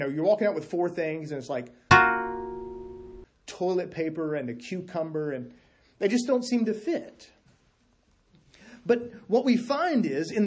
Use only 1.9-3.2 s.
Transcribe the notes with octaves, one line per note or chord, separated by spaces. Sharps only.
A#3 F4 F#4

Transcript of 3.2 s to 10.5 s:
toilet paper and a cucumber and they just don't seem to fit. But what we find is in